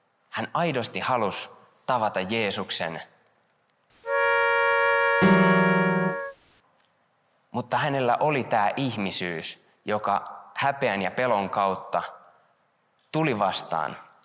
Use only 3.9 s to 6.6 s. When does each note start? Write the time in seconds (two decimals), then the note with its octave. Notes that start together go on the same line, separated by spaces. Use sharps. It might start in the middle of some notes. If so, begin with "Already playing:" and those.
4.06 A#4 C#5
5.22 E3 F#3 G3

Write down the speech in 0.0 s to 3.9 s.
Hän aidosti halusi tavata Jeesuksen.